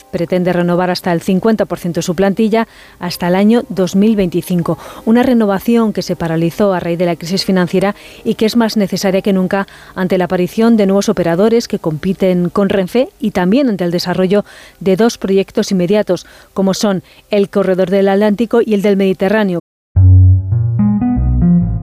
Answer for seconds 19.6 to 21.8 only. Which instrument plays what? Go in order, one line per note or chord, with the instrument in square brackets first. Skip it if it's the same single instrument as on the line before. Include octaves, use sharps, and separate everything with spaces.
[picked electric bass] F#2
A#2
G#3
B3
B1
F3
A1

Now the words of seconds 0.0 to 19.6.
pretende renovar hasta el 50% su plantilla hasta el año 2025, una renovación que se paralizó a raíz de la crisis financiera y que es más necesaria que nunca ante la aparición de nuevos operadores que compiten con Renfe y también ante el desarrollo de dos proyectos inmediatos como son el corredor del Y el del Mediterráneo,